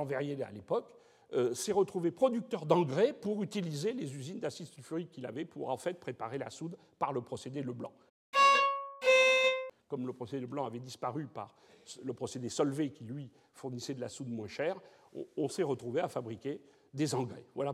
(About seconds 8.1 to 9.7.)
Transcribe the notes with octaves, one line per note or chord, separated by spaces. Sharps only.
C#5
C5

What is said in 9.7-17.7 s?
Comme le procédé Leblanc avait disparu par le procédé Solvay qui lui fournissait de la soude moins chère, on, s'est retrouvé à fabriquer des engrais. Voilà